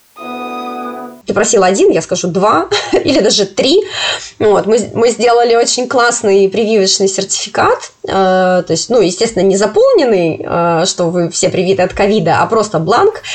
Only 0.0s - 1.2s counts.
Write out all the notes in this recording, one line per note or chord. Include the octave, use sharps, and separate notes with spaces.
D2 B3 E4 D#6